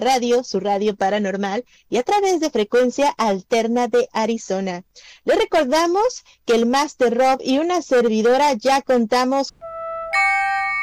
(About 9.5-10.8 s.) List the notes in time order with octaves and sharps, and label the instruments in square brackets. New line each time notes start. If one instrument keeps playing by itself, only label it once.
[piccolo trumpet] E5
[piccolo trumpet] G5 [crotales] D6 A#6 C#7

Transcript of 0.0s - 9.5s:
Radio, su radio paranormal, y a través de frecuencia alterna de Arizona. Le recordamos que el Master Rob y una servidora ya contamos